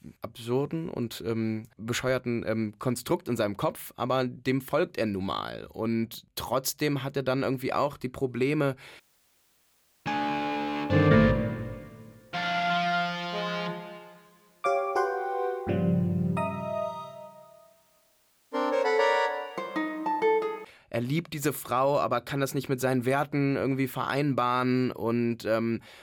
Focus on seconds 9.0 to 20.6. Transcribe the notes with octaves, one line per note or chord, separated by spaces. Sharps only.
A3 D4 G#5
G2 D3 D#3 C4 D4 C5 D5
G#1 A#2 F#3 A3 B4
F2 D4 F5
F3
G#3
G4 C#5 F5 D6
F#4 G4 B4 F#5 G5 C6
G2 A#2 C#3 F3 G3
D#5 E5 A#5 D#6
C4 D4 A#4 C6
A#4 C5 C#5
A4 F#5 B5
A#4 C#5 D5 F#5 A#5 B5
C5
D#4
A5
A4
G#4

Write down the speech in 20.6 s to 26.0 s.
er liebt diese Frau, aber kann das nicht mit seinen Werten irgendwie vereinbaren und ähm,